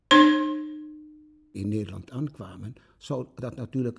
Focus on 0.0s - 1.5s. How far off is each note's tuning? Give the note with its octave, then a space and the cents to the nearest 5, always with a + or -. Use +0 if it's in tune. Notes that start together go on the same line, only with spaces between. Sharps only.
D#4 -40 C5 +45 C6 +25